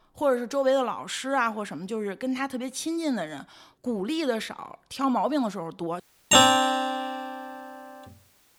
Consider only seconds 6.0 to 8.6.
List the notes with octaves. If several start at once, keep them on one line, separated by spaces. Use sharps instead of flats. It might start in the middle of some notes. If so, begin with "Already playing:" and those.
C4 D4 A#5